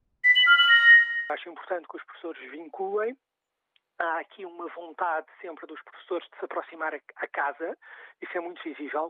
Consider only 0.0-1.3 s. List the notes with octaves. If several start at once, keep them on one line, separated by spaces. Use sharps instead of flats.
B6
F#7
F6
F#7
A#6